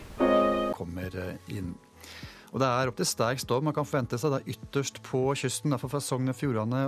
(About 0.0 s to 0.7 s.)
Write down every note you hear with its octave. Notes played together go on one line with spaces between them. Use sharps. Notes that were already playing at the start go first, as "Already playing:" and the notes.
G#3 C4 F4 A#4 C#5 D#5